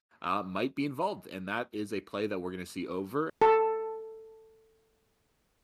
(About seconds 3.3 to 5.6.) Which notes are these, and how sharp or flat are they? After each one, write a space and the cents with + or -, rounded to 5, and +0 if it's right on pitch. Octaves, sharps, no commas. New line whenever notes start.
A4 +10 A5 +0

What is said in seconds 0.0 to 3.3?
Uh, might be involved, and that is a play that we're going to see over